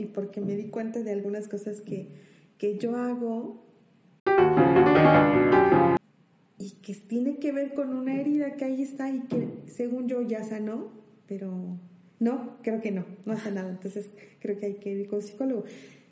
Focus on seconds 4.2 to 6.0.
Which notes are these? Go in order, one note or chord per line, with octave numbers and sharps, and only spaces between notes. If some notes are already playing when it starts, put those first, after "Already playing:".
G4
D#2 F#4
C#3 F3
D#2 F#4
D4
D#3 D#4
C#4
C#2 D4
B2
F#2 G4
C#3 F3